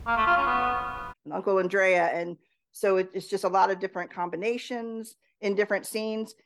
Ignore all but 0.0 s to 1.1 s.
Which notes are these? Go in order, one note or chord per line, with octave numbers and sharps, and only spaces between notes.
A#3
A3
F4
C#4
B3